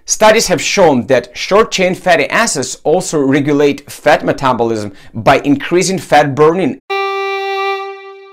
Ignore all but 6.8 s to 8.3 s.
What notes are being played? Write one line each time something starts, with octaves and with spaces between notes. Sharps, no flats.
G4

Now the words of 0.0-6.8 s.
Studies have shown that short-chain fatty acids also regulate fat metabolism by increasing fat burning